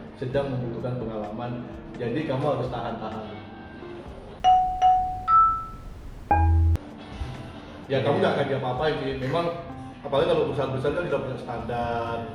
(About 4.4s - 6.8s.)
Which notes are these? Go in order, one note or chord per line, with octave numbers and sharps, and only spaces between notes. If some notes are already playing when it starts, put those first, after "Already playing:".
F#5
F#5
E6
E2